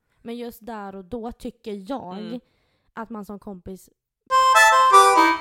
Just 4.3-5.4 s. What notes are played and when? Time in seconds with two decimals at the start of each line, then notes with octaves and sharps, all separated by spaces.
4.31 C5
4.55 E5 A5
4.72 C5
4.93 G4 B4 D6
5.16 D#4 E4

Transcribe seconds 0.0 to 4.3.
Men just där och då tycker jag Mm. att man som kompis,